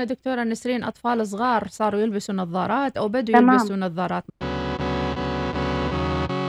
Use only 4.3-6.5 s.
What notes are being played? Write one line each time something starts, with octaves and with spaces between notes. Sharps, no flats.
D2 C#3 F#3 B3
D2 C#3 F#3 B3
D2 C#3 F#3 B3
D2 C#3 F#3 B3
D#2 C#3 F#3
C#3 F#3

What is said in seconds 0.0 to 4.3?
دكتورة نسرين أطفال صغار صاروا يلبسوا نظارات أو بدوا تمام. يلبسوا نظارات